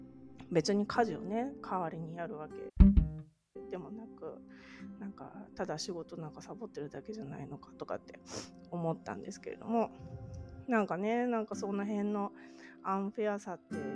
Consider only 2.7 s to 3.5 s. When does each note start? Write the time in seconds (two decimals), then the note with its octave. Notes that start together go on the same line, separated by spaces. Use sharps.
2.80 G3
2.97 D#3